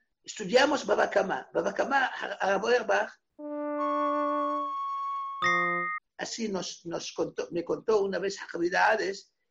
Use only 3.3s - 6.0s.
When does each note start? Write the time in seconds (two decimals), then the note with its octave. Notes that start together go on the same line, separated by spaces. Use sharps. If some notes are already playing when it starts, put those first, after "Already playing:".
3.40 D4
3.79 C#6
5.42 F3 D#6 A#6 C7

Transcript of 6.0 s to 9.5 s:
así nos, nos contó, me contó una vez Javidades,